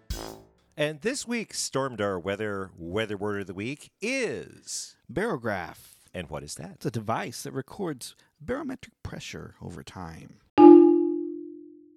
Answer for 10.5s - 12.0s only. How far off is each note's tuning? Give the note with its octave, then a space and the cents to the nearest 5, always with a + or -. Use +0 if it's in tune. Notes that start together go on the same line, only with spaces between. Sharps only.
D4 +40 F4 -20 G#5 +0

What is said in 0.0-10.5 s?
And this week's Stormdar weather weather word of the week is. Barograph. And what is that? It's a device that records barometric pressure over time.